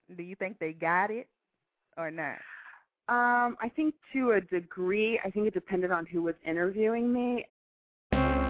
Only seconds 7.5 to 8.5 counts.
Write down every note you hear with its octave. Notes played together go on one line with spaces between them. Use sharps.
C#2 C4 C#4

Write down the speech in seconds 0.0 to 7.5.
Do you think they got it or not? Um, I think to a degree, I think it depended on who was interviewing me.